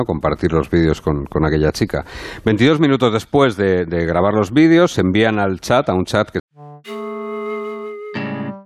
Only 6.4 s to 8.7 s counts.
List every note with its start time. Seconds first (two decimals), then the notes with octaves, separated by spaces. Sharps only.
6.53 D3
6.86 A3 G#4
8.15 A2 C#3 G3 G#3